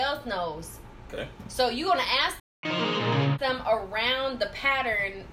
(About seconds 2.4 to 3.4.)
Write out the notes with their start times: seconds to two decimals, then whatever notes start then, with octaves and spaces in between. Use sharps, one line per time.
2.65 D#3
2.70 F3
2.79 A#3
2.84 G#3
2.99 A#2
3.12 C#3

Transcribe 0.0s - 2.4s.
else knows. Okay. So you're gonna ask